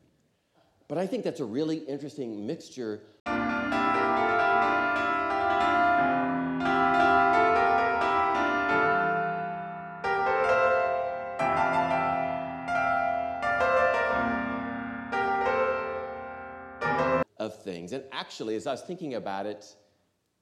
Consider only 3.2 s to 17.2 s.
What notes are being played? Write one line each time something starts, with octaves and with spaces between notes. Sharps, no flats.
C2 A#2 D4 F4
D4 F4
E4 G4
G4 A#4
F4 A4
F4
E4 G4
D4 F4
E4
G4
F4
E4
D4 F4
F2 C3 E3
F4
E4 G4
F4
E4 G4
F4 A4
G4 A#4
G4 A#4
E4 G4
D4 F4
G2 E3 F4 A4
G4 A#4
A4 C5
F5
C5 E5
F2 C3 E3 E5 G5
F5 A5
F5 A5
E5 G5
F5
E5 G5
D5 F5
C5 E5
D5 F5
A#4 D5
C2 A#2
G4 A#4
A#4
A4 C5
E2 C3 E3 A#4 D5
C5 E5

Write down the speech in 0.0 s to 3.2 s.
But I think that's a really interesting mixture